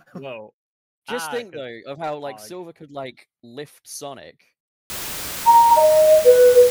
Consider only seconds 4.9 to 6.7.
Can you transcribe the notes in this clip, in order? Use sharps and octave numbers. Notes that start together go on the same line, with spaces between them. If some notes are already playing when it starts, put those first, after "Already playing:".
A#5
D#5
B4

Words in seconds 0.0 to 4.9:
Whoa. Just Ah, think 'cause- though of how like Fog. Silver could like lift Sonic